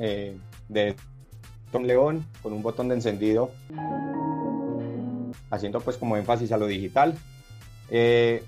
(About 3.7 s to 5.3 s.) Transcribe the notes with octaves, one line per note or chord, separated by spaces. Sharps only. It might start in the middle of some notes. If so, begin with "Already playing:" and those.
Already playing: D#3
G#5
A#3 C#4
D#3 A#5
A#5
A#3 C#4
A#2
G#3 B3